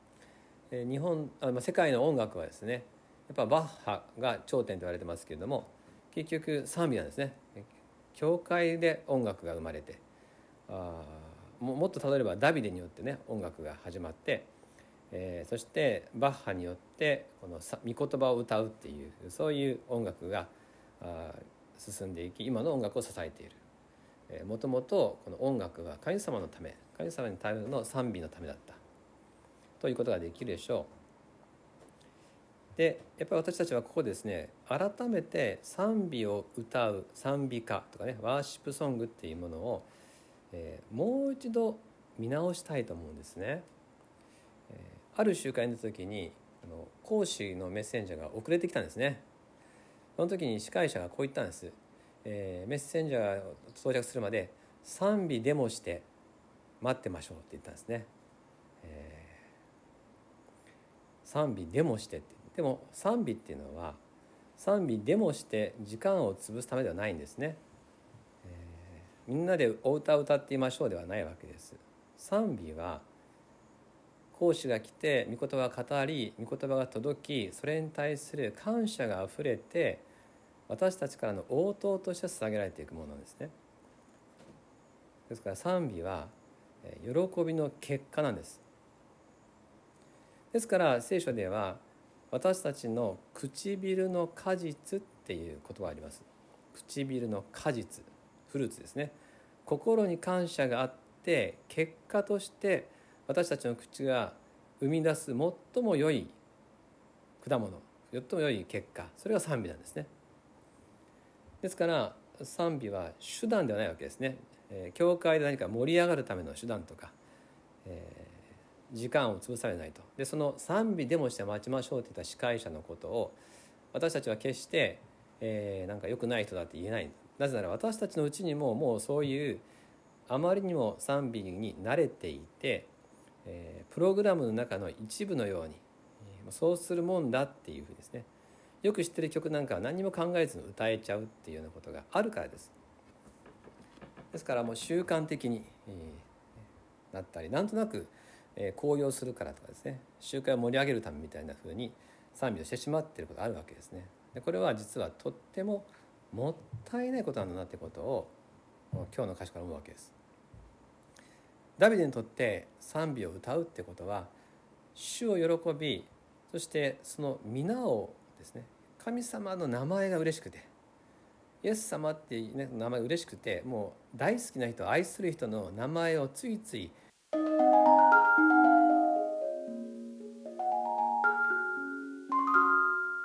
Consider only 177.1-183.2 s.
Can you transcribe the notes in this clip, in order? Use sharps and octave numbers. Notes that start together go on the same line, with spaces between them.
D#4 D#5
D#5
C4 F#5
G#5
C4 A#5
F#6
G#4 F6
F6
D#4 G#5
F#5
C4 F5
F5
C4 D#5
G#4
F4 C#5
A#3
A#3
G#4
F4 D#5
F#5
A#3 G#5
A#5
A#3 G#5
G#4 F6
F6
F#4 F#6
C#4
F#4
C#4 C6
C#6
D#6
F#4 F6